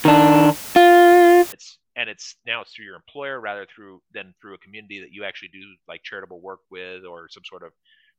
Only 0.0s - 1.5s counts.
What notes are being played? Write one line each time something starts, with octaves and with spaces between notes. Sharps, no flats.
D#3 D4
F4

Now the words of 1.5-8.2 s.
it's and it's now it's through your employer rather through than through a community that you actually do like charitable work with or some sort of